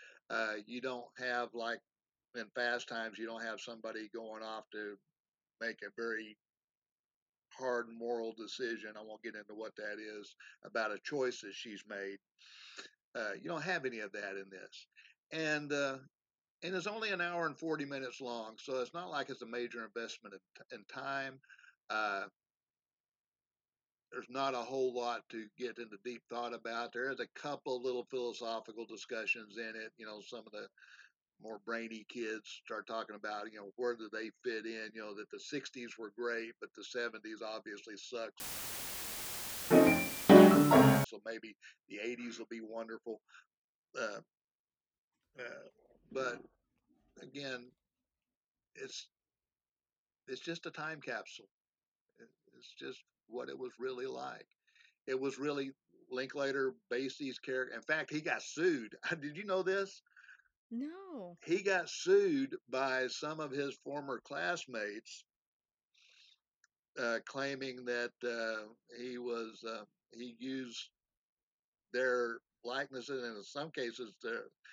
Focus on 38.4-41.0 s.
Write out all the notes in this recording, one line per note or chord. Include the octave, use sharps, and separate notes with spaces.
F3 A3 C4 C#4 D#4
D7
F#3 G#3 D4 E4 F#4 G4
D3 E6
C#2 C3 A3 C#5 E5 A#5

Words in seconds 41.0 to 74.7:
So maybe the 80s will be wonderful. Uh, uh, but again, it's it's just a time capsule. It's just what it was really like. It was really Linklater based these characters. In fact, he got sued. Did you know this? No. He got sued by some of his former classmates, uh, claiming that uh, he was uh, he used their likenesses and in some cases their